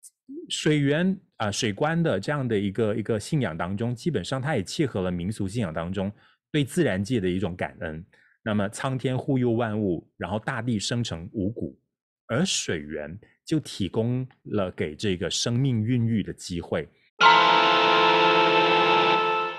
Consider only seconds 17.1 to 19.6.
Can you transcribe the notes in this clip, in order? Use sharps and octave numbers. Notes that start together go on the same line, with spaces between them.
E3 F3 A4 A#5 C6 F6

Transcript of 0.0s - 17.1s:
水元啊、水官的这样的一个一个信仰当中，基本上它也契合了民俗信仰当中对自然界的一种感恩。那么苍天护佑万物，然后大地生成五谷。而水源就提供了给这个生命孕育的机会，